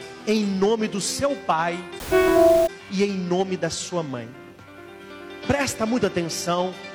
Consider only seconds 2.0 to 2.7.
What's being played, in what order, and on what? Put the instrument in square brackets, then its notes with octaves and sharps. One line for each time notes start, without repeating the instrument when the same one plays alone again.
[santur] E4 [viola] F#4
[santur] E4
F4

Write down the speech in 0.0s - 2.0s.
em nome do seu pai